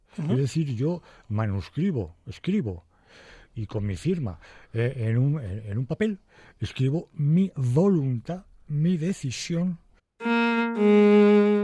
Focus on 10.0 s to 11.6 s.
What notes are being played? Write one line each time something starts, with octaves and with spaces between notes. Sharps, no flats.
A#3
G#3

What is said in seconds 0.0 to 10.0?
Es decir, yo manuscribo, escribo, y con mi firma eh, en, un, en un papel, escribo mi voluntad, mi decisión